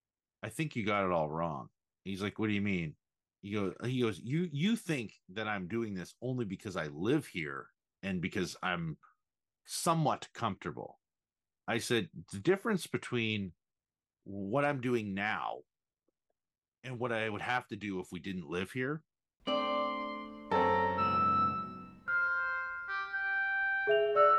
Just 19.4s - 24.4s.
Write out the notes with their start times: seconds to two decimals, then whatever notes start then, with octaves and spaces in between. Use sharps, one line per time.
19.47 A3 C4 D4 D5 C6
20.51 F#2 C4 C#4 A4 A#5
20.97 C#2 G#2 B2 E6
22.08 C5 F6
22.88 G4
23.13 G5
23.87 G#4 E5 F7
24.15 F#4 D5 E6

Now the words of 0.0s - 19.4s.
I think you got it all wrong. He's like, What do you mean? He goes, he goes, You you think that I'm doing this only because I live here and because I'm somewhat comfortable. I said, the difference between what I'm doing now and what I would have to do if we didn't live here